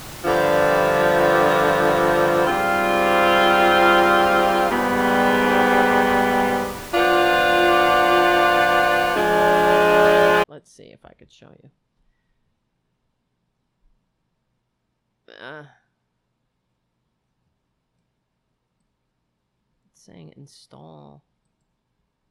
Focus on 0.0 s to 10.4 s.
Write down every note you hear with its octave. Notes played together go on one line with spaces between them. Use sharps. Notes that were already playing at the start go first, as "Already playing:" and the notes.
G2 D3 F3
G#2 G3 C4 F4
G#2 G3 B3
F3 B3 D4 F4
F3 G#3 D4